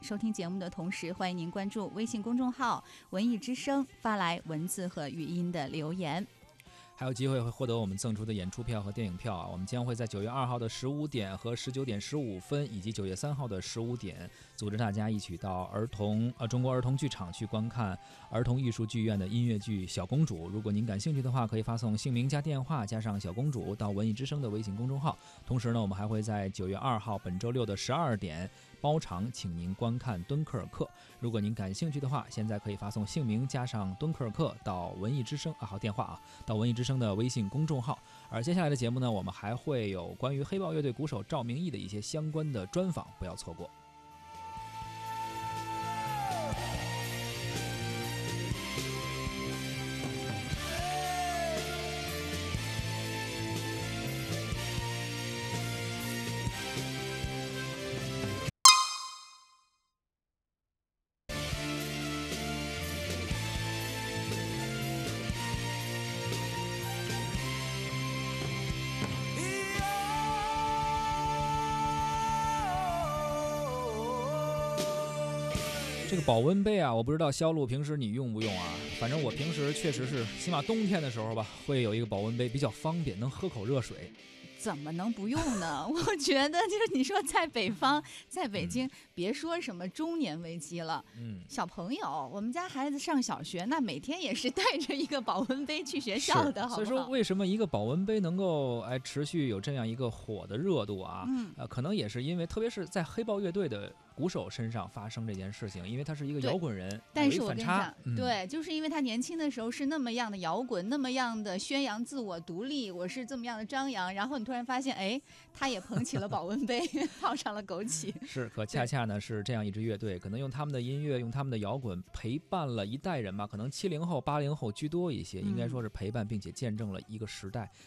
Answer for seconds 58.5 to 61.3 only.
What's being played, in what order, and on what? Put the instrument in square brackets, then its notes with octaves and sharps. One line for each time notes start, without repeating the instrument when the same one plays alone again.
[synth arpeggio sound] C6 D#6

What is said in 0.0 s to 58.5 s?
收听节目的同时，欢迎您关注微信公众号“文艺之声”，发来文字和语音的留言。还有机会会获得我们赠出的演出票和电影票啊！我们将会在九月二号的十五点和十九点十五分，以及九月三号的十五点，组织大家一起到儿童呃中国儿童剧场去观看儿童艺术剧院的音乐剧《小公主》。如果您感兴趣的话，可以发送姓名加电话加上“小公主”到文艺之声的微信公众号。同时呢，我们还会在九月二号本周六的十二点包场，请您观看《敦刻尔克》。如果您感兴趣的话，现在可以发送姓名加上敦刻尔克到文艺之声啊，好电话啊，到文艺之声。声的微信公众号。而接下来的节目呢，我们还会有关于黑豹乐队鼓手赵明义的一些相关的专访，不要错过。